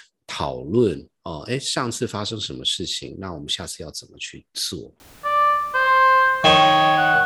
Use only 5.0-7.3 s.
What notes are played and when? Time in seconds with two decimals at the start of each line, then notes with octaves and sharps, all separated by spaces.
5.24 D5
5.74 C5
6.44 D#3 C#5
6.98 F#5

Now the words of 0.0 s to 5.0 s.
讨论哦，哎，上次发生什么事情，那我们下次要怎么去做？